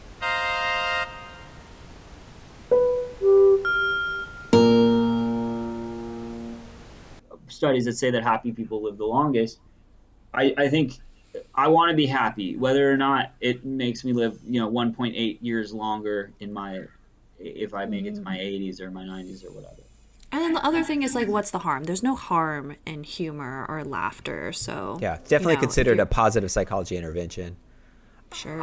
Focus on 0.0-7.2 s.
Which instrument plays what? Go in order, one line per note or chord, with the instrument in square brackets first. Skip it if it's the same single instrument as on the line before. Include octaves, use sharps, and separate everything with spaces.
[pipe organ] C5 D#5 F5 A#5
[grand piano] B4
[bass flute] G4
[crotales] F6
[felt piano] A#2 [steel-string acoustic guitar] A#4